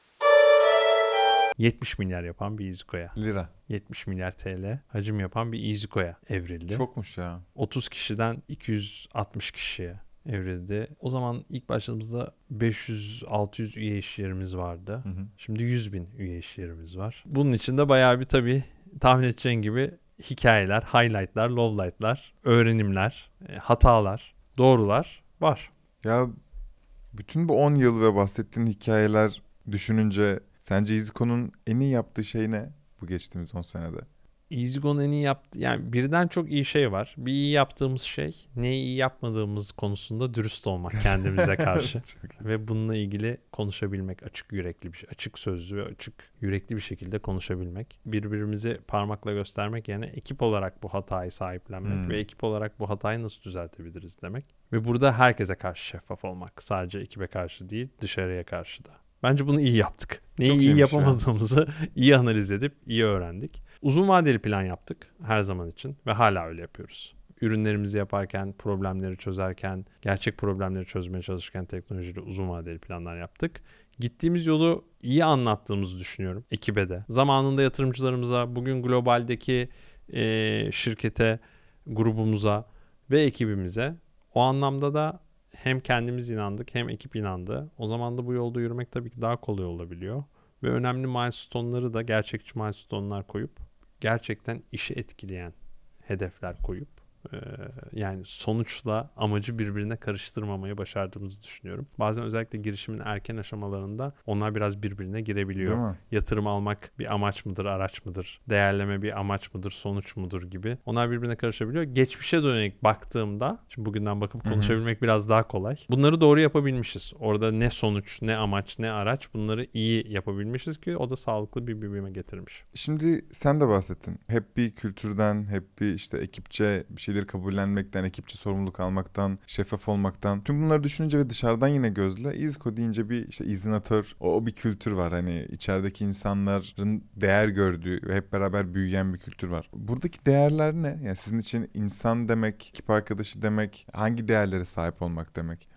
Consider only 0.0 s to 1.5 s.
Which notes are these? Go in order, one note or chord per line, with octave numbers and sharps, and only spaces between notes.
A4 A#4 C#5 D5
E5
G5